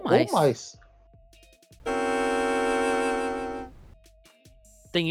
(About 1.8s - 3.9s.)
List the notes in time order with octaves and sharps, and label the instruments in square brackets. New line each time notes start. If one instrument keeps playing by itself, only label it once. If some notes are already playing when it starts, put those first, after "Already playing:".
[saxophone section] C4 C#4 E4 F#4 A#4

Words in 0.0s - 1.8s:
ou mais. mais.